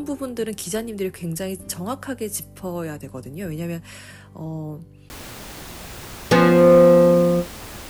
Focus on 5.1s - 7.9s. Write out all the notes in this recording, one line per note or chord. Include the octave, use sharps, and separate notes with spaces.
F3 B3 C#4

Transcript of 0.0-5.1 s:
부분들은 기자님들이 굉장히 정확하게 짚어야 되거든요. 왜냐면, 어,